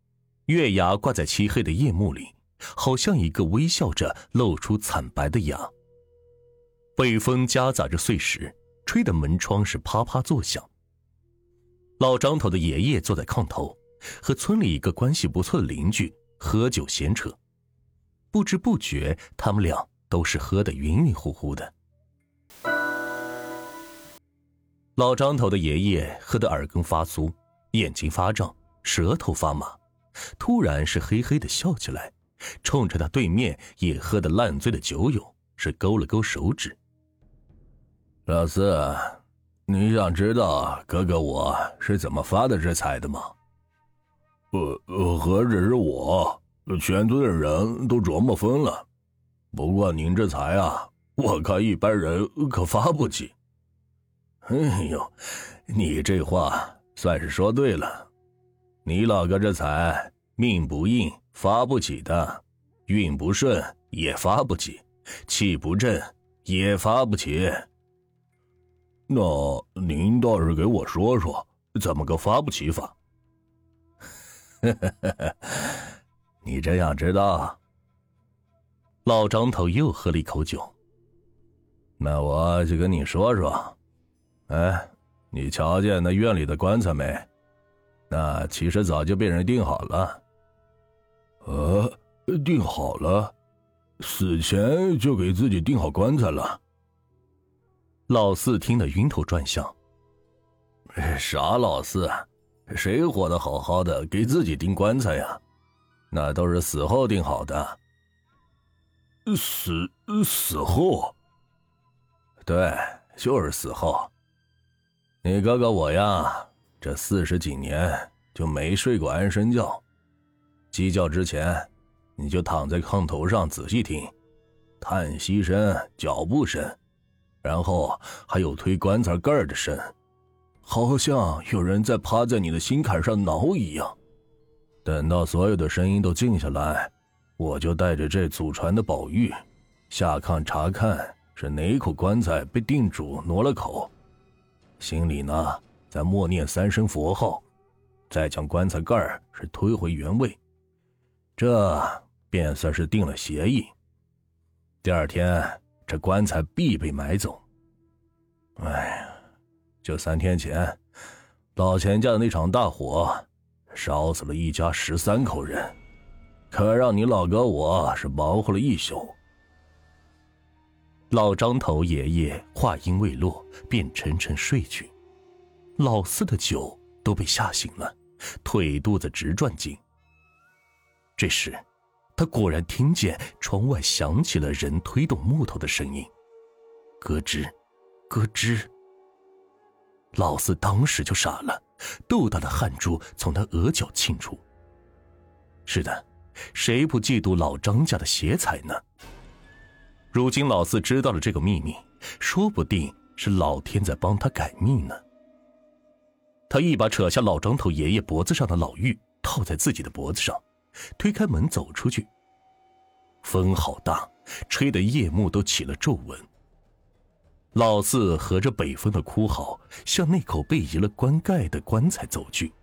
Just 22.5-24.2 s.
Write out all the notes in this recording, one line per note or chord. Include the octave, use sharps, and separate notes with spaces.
B2 D4 E4 D5 E5 B5 E6 F#6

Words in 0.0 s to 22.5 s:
月牙挂在漆黑的夜幕里，好像一个微笑着露出惨白的牙。北风夹杂着碎石，吹得门窗是啪啪作响。老张头的爷爷坐在炕头。和村里一个关系不错的邻居喝酒闲扯，不知不觉，他们俩都是喝得晕晕乎乎的。